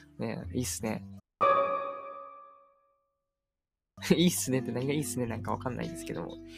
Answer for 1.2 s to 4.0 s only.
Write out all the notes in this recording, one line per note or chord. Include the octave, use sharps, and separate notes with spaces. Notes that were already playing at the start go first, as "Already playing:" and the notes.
C#5 D6 D#6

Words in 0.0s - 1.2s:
ね、いいっすね。